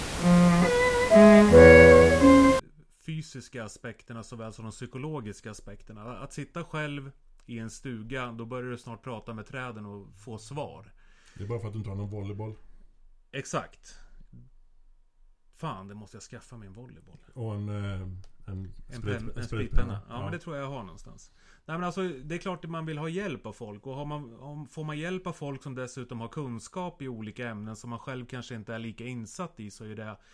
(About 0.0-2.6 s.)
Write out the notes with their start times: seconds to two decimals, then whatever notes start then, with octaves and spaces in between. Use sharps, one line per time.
0.20 F3
0.65 B4
1.11 G#3 E5
1.52 E2 B4 C#5
2.21 C#4 C5